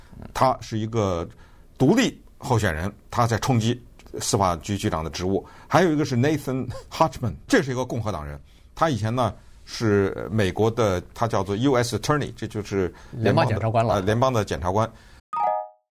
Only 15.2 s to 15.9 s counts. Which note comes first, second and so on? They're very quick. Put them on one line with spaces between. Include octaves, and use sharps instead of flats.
D#6 A#5 G#5 F#5 D#5